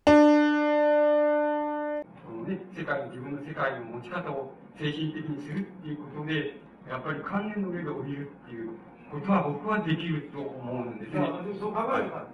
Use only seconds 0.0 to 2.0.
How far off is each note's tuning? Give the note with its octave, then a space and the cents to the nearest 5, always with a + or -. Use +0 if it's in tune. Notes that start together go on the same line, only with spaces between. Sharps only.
D4 +20